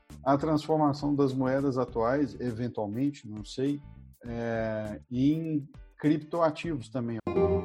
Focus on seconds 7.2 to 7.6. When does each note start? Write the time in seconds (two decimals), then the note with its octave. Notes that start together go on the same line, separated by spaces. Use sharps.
7.27 F4
7.36 F2 G4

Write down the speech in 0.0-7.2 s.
a transformação das moedas atuais, eventualmente, não sei, é, em criptoativos também,